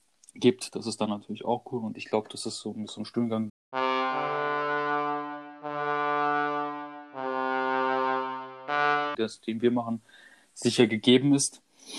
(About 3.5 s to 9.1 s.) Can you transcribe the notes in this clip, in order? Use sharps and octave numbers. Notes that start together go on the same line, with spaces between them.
C3
D3
D3
C3
D3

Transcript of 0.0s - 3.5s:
gibt. Das ist dann natürlich auch cool und ich glaube, dass es so so einem Studiengang,